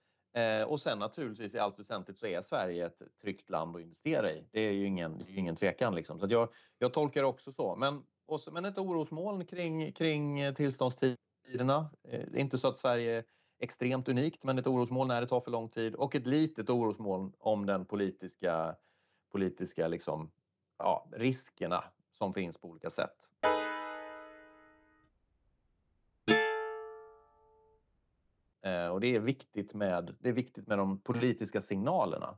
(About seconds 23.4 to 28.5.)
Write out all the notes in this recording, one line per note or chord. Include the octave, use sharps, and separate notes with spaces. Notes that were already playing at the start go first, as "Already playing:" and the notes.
D#4 G#4 A4 B4
A4 D5 F5 G#5